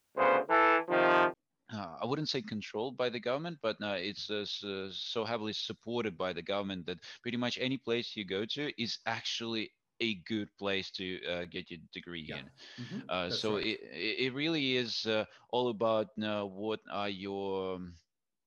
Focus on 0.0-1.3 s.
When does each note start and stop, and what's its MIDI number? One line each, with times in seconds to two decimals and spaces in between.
0.16 0.37 38
0.16 0.37 49
0.16 0.37 59
0.16 0.37 72
0.50 0.76 52
0.50 0.76 69
0.89 1.25 48
0.89 1.25 51
0.89 1.25 53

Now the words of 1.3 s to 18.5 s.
uh, I wouldn't say controlled by the government, but uh, it's uh, so heavily supported by the government that pretty much any place you go to is actually a good place to uh, get your degree yeah. in. Mm-hmm. Uh, so right. it, it really is uh, all about what are your um, uh,